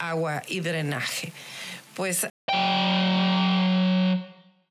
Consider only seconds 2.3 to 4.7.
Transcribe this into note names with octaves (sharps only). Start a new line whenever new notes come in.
F#3 G5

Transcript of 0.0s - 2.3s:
agua y drenaje. Pues